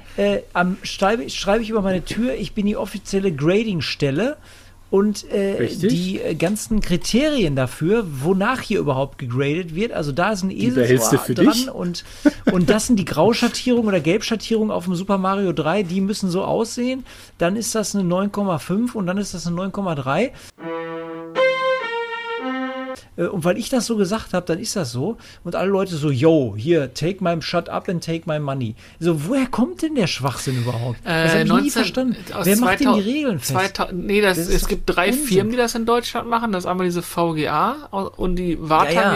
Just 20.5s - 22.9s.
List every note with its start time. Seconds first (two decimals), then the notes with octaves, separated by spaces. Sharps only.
20.61 E3
21.35 C5
21.82 A#4
22.42 C4